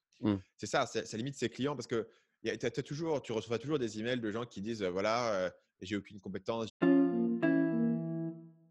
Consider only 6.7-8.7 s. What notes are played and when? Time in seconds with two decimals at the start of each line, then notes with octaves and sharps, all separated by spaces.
6.82 F3 C#4 F4
7.12 A#3
7.43 E3 C#4 E4
7.73 A#3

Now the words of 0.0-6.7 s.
Mmh. C'est ça, ça limite ces clients parce que toujours, tu reçois toujours des emails de gens qui disent voilà, euh, j'ai aucune compétence,